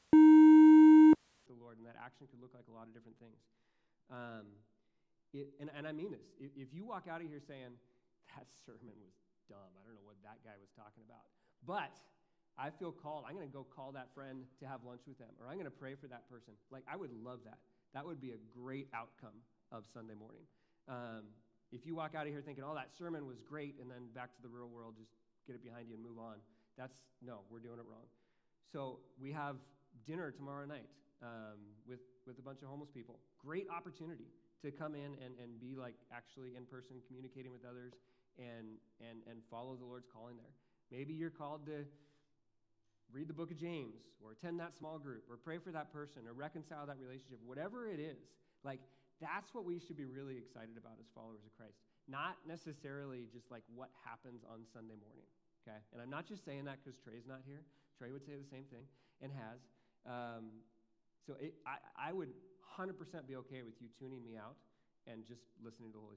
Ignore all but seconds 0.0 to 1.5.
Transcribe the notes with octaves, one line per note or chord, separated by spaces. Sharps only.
D#4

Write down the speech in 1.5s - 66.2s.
the Lord, and that action could look like a lot of different things. Um, it, and, and I mean this. If, if you walk out of here saying, that sermon was dumb, I don't know what that guy was talking about, but I feel called, I'm going to go call that friend to have lunch with them, or I'm going to pray for that person. Like, I would love that. That would be a great outcome of Sunday morning. Um, if you walk out of here thinking, oh, that sermon was great, and then back to the real world, just get it behind you and move on, that's no, we're doing it wrong. So we have dinner tomorrow night um, with, with a bunch of homeless people. Great opportunity to come in and, and be like actually in person communicating with others and, and, and follow the Lord's calling there. Maybe you're called to read the book of James or attend that small group or pray for that person or reconcile that relationship, whatever it is. Like, that's what we should be really excited about as followers of Christ. Not necessarily just like what happens on Sunday morning, okay? And I'm not just saying that because Trey's not here. Trey would say the same thing and has. Um, so it, I, I would 100% be okay with you tuning me out and just listening to the Holy